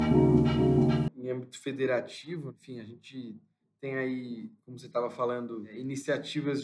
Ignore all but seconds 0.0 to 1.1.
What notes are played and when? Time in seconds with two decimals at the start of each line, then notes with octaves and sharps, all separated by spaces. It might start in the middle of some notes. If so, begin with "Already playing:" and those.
Already playing: D#2
0.11 C#3 F#3 D#4
0.34 D#2
0.56 C#3 F#3 D#4
0.77 D#2